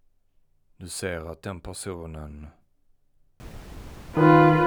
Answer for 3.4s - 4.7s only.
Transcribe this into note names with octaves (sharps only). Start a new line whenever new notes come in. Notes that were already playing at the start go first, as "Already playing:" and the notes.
D#3 F4 B4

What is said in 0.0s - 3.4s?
Du ser att den personen